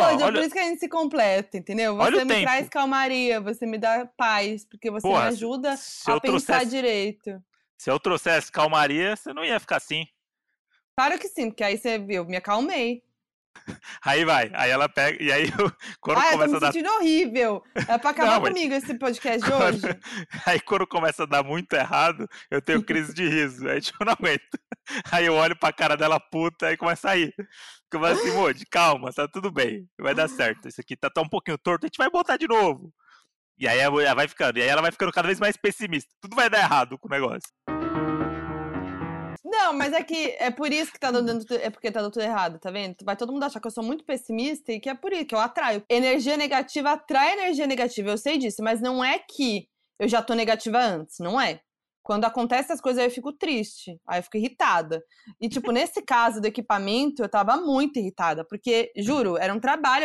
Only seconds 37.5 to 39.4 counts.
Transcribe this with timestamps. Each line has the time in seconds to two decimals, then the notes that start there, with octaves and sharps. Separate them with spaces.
37.68 D#2 D#4
37.82 E4
37.95 D#3 D#4
38.08 D#4
38.20 D#2 E4
38.48 D#3
38.74 F#2
39.01 E3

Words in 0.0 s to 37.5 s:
Modi, é por olha, isso que a gente se completa, entendeu? Você Olha o me tempo. traz calmaria, você me dá paz, porque você Porra, me ajuda a eu pensar trouxesse, direito. se eu trouxesse calmaria, você não ia ficar assim. Claro que sim, porque aí você viu, me acalmei. Aí vai, aí ela pega, e aí eu- quando ah, eu tô começa me a dar sentindo horrível. É pra acabar Não, mas- comigo esse podcast de hoje. Aí quando começa a dar muito errado, eu tenho crise de riso. Aí tipo, eu não aguento. Aí eu olho pra cara dela puta e começa a rir. Porque eu falo assim, Modi, calma, tá tudo bem. Vai dar certo. Isso aqui tá, tá um pouquinho torto, a gente vai botar de novo. E aí ela vai ficando, e aí ela vai ficando cada vez mais pessimista. Tudo vai dar errado com o negócio.